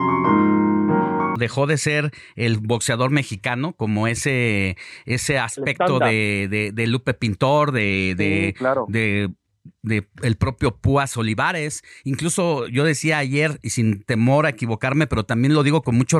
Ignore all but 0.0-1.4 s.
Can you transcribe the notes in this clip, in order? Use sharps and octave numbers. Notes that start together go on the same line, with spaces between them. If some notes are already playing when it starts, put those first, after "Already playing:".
Already playing: F2 C3 F#3 C#4 A#5 C6
C#6
G#2 F3 A#3 D#4 C6
F#2 D#3 A#3
C#6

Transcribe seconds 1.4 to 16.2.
Dejó de ser el boxeador mexicano como ese, ese aspecto de, de, de Lupe Pintor, de, de, Sí, claro. de de el propio Púas Olivares. Incluso yo decía ayer, y sin temor a equivocarme, pero también lo digo con mucho